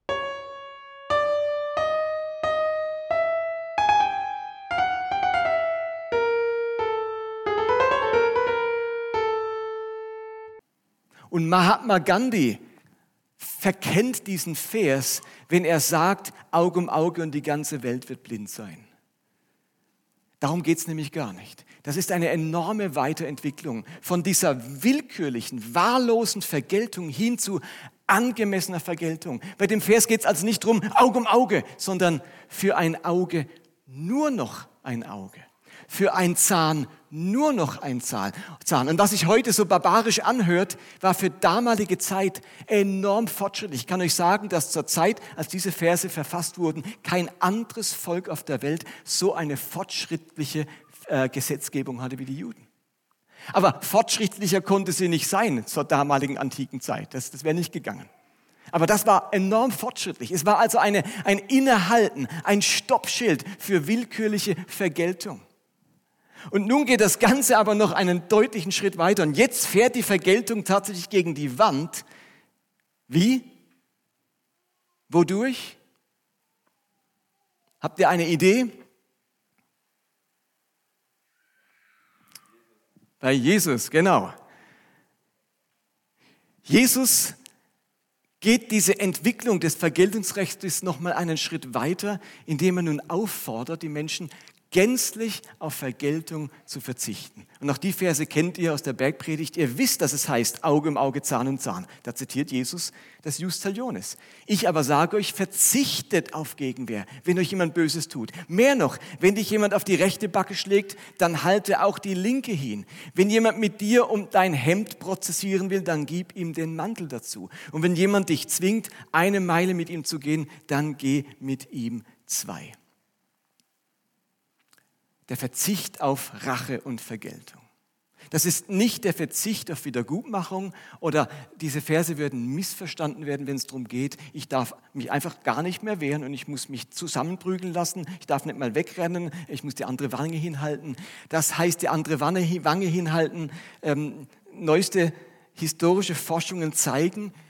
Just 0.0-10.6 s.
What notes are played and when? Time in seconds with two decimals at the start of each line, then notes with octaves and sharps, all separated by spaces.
0.09 C#5
1.10 D5
1.77 D#5
2.43 D#5
3.11 E5
3.78 G#5
3.89 G#5
4.00 G5
4.71 F5
4.78 F#5
5.12 G5
5.23 F#5
5.34 F5
5.45 E5
6.12 A#4
6.79 A4
7.46 G#4
7.58 A4
7.69 B4
7.80 C5
7.91 C#5
8.02 A4
8.13 A#4
8.36 B4
8.47 A#4
9.14 A4